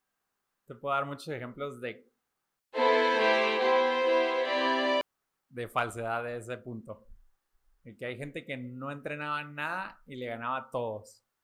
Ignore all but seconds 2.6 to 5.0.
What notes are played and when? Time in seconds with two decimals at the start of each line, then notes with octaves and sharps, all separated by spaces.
2.75 B3 E4 A4 C5
3.17 A3 E4 G4
3.60 B3 E4 G4 C5
4.03 B3 E4 G4
4.45 C4 E4 G4 D5